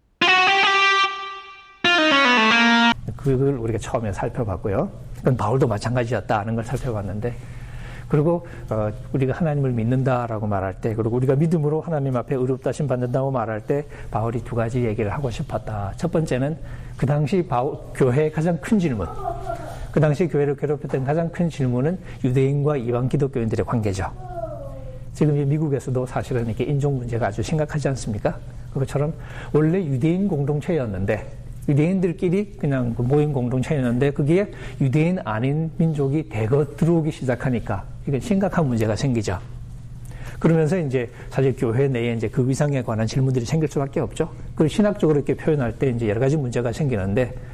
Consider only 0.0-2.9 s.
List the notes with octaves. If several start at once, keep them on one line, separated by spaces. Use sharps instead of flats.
F4
F#4
G4
G#4
G4
F4
D#4
C#4
B3
A3
A#3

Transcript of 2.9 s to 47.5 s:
그걸 우리가 처음에 살펴봤고요. 그건 바울도 마찬가지였다 하는 걸 살펴봤는데 그리고 어, 우리가 하나님을 믿는다라고 말할 때 그리고 우리가 믿음으로 하나님 앞에 의롭다 심 받는다고 말할 때 바울이 두 가지 얘기를 하고 싶었다. 첫 번째는 그 당시 바울, 교회의 가장 큰 질문 그 당시 교회를 괴롭혔던 가장 큰 질문은 유대인과 이방 기독교인들의 관계죠. 지금 미국에서도 사실은 이렇게 인종 문제가 아주 심각하지 않습니까? 그것처럼 원래 유대인 공동체였는데 유대인들끼리 그냥 그 모임 공동체였는데 그게 유대인 아닌 민족이 대거 들어오기 시작하니까 이게 심각한 문제가 생기죠. 그러면서 이제 사실 교회 내에 이제 그 위상에 관한 질문들이 생길 수밖에 없죠. 그리고 신학적으로 이렇게 표현할 때 이제 여러 가지 문제가 생기는데